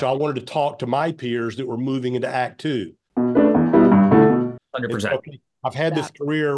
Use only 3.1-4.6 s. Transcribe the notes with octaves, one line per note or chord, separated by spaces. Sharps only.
B2
A3 D4 B4
E2
B2 G3 B3 E4
G2
D3 A3 E4
B2